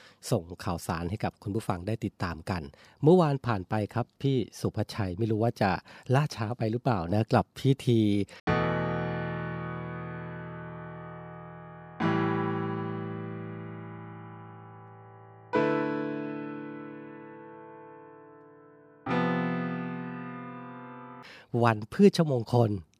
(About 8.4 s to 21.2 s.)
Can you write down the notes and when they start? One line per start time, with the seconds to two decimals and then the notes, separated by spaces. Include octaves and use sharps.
8.47 E2 B2 A3
12.00 A2 E3 G3
15.53 D3 A3 E4 B4
19.06 C3 F3 B3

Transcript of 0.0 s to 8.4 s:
ส่งข่าวสารให้กับคุณผู้ฟังได้ติดตามกันเมื่อวานผ่านไปครับพี่สุภชัยไม่รู้ว่าจะล่าช้าไปหรือเปล่านะกลับพิธี